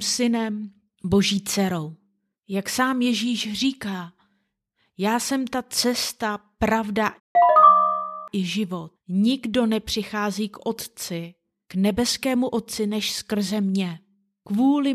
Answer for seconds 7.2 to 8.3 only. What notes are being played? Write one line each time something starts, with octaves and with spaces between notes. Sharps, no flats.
F5
B5
D#5
D#6
D6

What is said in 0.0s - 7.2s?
synem, boží dcerou. Jak sám Ježíš říká, já jsem ta cesta, pravda